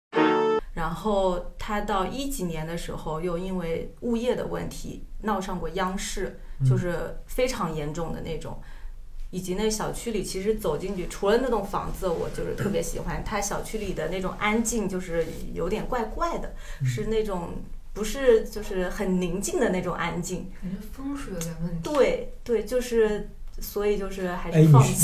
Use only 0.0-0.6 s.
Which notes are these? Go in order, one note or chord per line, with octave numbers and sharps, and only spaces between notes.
D#3 F#3 A#3 D#4 A4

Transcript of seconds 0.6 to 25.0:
然后他到一几年的时候，又因为物业的问题闹上过央视，就是非常严重的那种。以及那小区里，其实走进去，除了那栋房子，我就是特别喜欢它小区里的那种安静，就是有点怪怪的，是那种不是就是很宁静的那种安静。感觉风水有点问题。对对，就是所以就是还哎，你是放弃了。